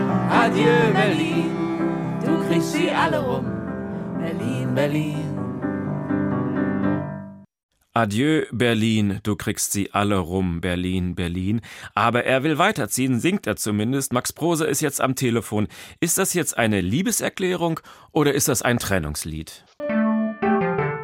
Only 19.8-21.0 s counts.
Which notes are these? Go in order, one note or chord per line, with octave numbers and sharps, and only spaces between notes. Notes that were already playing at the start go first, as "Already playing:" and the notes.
Already playing: D4
A3
A3 G4
F3
D3 A4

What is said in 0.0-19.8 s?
Adieu, Berlin. Du kriegst sie alle rum. Berlin, Berlin. Adieu, Berlin, du kriegst sie alle rum, Berlin, Berlin. Aber er will weiterziehen, singt er zumindest. Max Prose ist jetzt am Telefon. Ist das jetzt eine Liebeserklärung oder ist das ein Trennungslied?